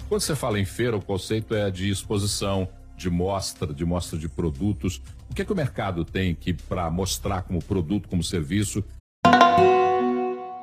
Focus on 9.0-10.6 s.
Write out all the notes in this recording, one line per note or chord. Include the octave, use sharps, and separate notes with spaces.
B3 F4
F#4
F4
F#4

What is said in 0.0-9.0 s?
Quando você fala em feira, o conceito é de exposição, de mostra, de mostra de produtos. O que é que o mercado tem que para mostrar como produto, como serviço,